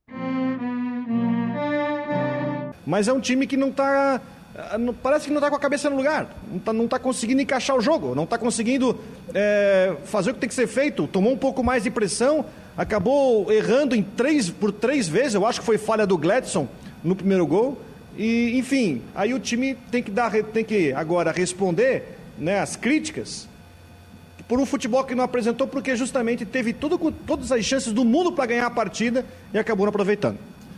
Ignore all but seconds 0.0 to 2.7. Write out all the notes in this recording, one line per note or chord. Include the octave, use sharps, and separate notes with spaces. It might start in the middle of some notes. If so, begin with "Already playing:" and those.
A#2 F3 C4
B3
B2 F#3 A#3
D4
C3 D#3 F#3 D4